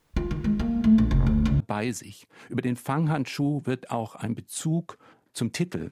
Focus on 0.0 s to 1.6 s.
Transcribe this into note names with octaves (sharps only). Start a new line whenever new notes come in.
F4
D#3
G#3
A#3
A3
A#1
F1
D2
C#2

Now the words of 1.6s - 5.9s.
bei sich. Über den Fanghandschuh wird auch ein Bezug zum Titel,